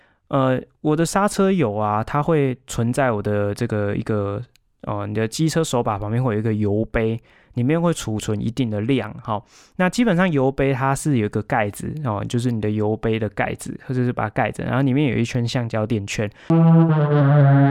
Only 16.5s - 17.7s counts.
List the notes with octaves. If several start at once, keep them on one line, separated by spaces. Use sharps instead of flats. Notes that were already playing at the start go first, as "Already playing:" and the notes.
Already playing: E3
D#3
D3
D3
C#3
D3
C#3